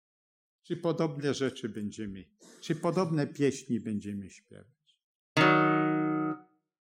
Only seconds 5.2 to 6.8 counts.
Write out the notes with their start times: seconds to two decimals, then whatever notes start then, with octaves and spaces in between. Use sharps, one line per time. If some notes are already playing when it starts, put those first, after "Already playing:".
5.37 D#3 F#3